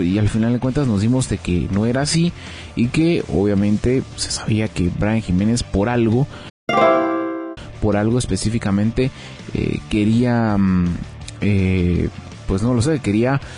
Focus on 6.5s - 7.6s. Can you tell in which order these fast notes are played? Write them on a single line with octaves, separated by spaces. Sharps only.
F5 G4 C5 E4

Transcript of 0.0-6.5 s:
Y al final de cuentas nos dimos de que no era así y que obviamente se sabía que Brian Jiménez por algo,